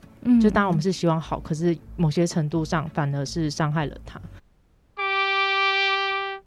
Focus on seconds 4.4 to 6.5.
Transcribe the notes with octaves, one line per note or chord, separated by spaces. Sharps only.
G4 D6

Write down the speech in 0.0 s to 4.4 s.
嗯，就当然我们是希望好，可是某些程度上反而是伤害了他。